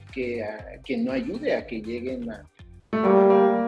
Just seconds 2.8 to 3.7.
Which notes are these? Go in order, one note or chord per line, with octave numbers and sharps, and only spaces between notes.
A3
G3 A#3
A#3